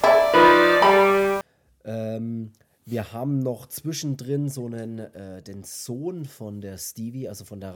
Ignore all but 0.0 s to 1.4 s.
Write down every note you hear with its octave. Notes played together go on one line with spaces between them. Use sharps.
E4 D5
F3 D#4 B4
G3 B5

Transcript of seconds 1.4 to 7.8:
Ähm, wir haben noch zwischendrin so einen, äh, den Sohn von der Stevie, also von der